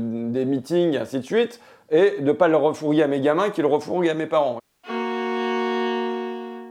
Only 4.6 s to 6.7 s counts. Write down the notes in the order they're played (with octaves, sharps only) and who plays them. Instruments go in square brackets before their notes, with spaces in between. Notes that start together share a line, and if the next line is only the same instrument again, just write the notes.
[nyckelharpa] A#3 F#4